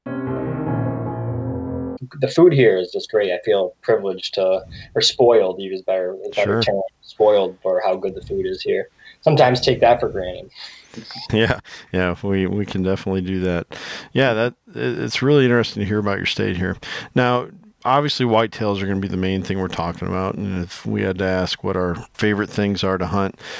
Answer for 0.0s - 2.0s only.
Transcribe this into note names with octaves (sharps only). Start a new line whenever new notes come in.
C3 C#4
C2
D#4
D#3
A#1 C#4
A#1
A#1
F1
F1
F1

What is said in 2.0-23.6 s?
The food here is just great. I feel privileged to, or spoiled, use better, better Sure. term, spoiled for how good the food is here. Sometimes take that for granted. Yeah, yeah, we we can definitely do that. Yeah, that it's really interesting to hear about your state here. Now, obviously, whitetails are going to be the main thing we're talking about, and if we had to ask what our favorite things are to hunt,